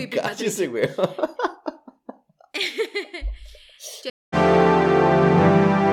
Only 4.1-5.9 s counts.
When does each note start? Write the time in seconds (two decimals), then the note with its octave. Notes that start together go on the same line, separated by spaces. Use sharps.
4.32 E2 D3 F3 A3 G4
5.34 G2 E3 G3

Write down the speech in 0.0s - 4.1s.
Pipi cállese, güey. Yo